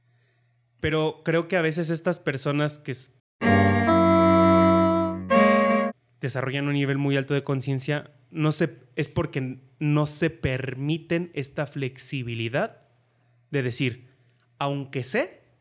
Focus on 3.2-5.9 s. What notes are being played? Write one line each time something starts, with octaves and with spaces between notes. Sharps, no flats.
G2 C#3 A#3
F#2 E4
G#3 A#3 C#5